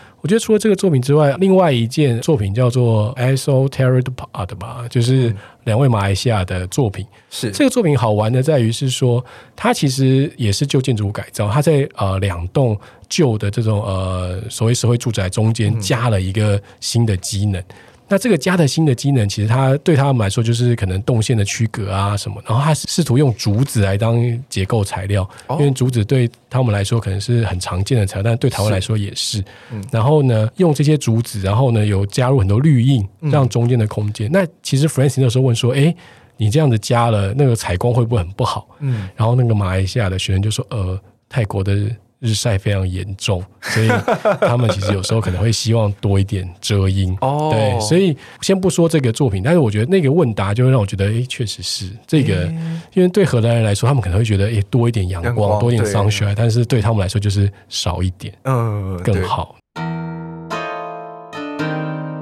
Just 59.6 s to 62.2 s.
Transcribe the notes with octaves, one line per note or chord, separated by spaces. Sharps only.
E2 A#4
E4 F4 A4 C5 C#5 D#5
D4 A4 D#5
D#3 G3 C4 D#4 G4 A#4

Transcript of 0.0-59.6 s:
我觉得除了这个作品之外，另外一件作品叫做 Iso Terrapod 吧，就是 两位马来西亚的作品。是这个作品好玩的在于是说，它其实也是旧建筑物改造，它在呃两栋旧的这种呃所谓社会住宅中间加了一个新的机能。那这个加的新的机能，其实它对他们来说就是可能动线的区隔啊什么，然后他试图用竹子来当结构材料，因为竹子对他们来说可能是很常见的材料，但对台湾来说也是。然后呢，用这些竹子，然后呢有加入很多绿荫，让中间的空间。那其实 Francine 那时候问说：“哎，你这样子加了，那个采光会不会很不好？”嗯，然后那个马来西亚的学生就说：“呃，泰国的。”日晒非常严重，所以他们其实有时候可能会希望多一点遮阴。哦，对，所以先不说这个作品，但是我觉得那个问答就会让我觉得，哎，确实是这个，因为对荷兰人来说，他们可能会觉得，哎，多一点阳光，多一点 sunshine，但是对他们来说就是少一点，嗯，更好。